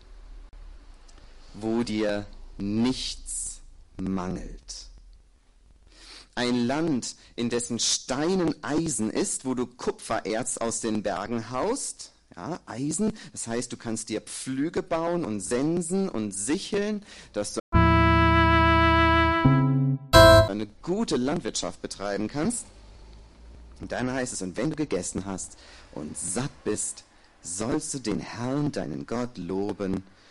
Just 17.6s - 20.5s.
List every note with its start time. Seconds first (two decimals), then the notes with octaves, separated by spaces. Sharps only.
17.74 D#2 A2 F3 E4
19.45 C#3 C4
20.13 G1 E2 G#2 E4 C5 E5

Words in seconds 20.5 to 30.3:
eine gute Landwirtschaft betreiben kannst. Und dann heißt es, und wenn du gegessen hast und satt bist, sollst du den Herrn, deinen Gott, loben